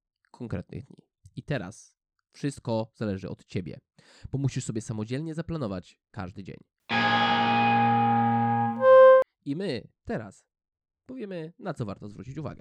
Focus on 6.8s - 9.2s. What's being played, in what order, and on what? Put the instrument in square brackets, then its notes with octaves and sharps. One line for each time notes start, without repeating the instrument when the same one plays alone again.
[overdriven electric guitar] A#2 G#4
[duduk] C5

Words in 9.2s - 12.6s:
I my teraz powiemy, na co warto zwrócić uwagę.